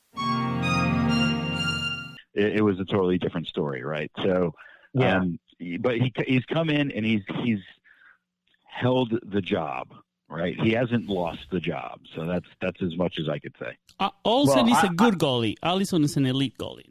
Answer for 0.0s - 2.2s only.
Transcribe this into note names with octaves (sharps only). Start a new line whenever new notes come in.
F2 C3 D#3 A#3 C#6
D#6
F6
F6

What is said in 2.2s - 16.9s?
it, it was a totally different story, right? So, Yeah. um, but he he's come in and he's he's held the job, right? He hasn't lost the job, so that's that's as much as I could say. Uh, Olsen Well, is I- a good goalie. Alisson is an elite goalie.